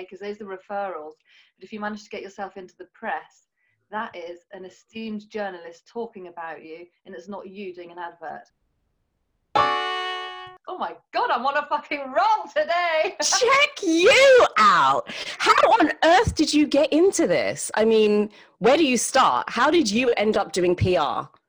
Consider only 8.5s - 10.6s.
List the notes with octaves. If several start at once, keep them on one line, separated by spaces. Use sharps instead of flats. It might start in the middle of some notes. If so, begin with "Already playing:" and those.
D4 F#4 A4 G#5 C#6 D6